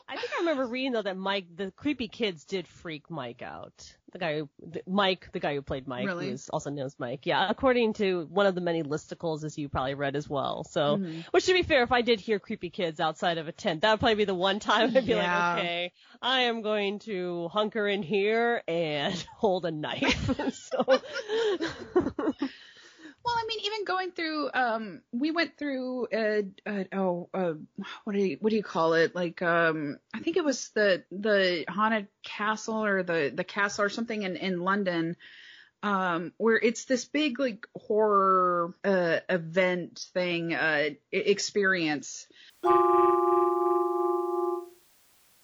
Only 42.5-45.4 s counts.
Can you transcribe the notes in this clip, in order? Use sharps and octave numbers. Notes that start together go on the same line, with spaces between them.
F4 F#4 F5 G#5 C6 D6